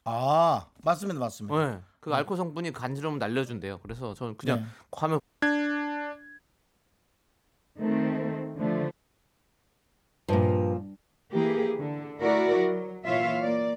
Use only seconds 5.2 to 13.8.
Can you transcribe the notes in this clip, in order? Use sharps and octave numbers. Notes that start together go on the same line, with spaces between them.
D4 G#6
D#3 A3 C4
D3 F3 A3
G2 A#2 F3
E3 A#3 G4 G#4
D3
A3 E4 F#4 A#4 D5
F#3
A#2 E3 F4 C#5 E5 F5
A#3 D5